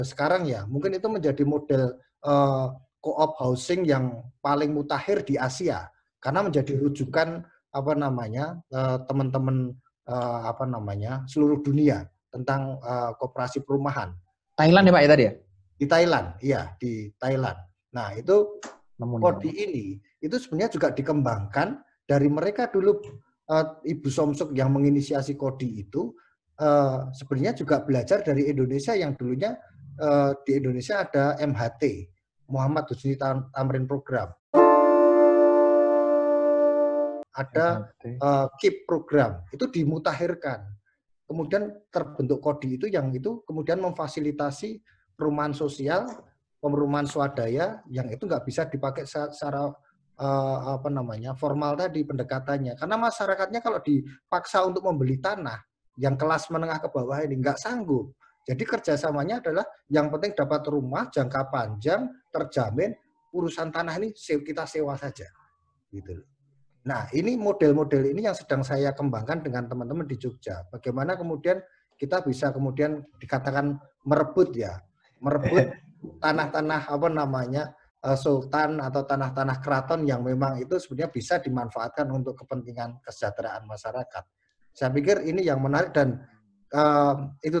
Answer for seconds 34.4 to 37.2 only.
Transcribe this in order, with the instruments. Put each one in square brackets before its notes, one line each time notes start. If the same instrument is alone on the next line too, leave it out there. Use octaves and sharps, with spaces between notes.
[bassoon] D4 [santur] D#4 F4 A4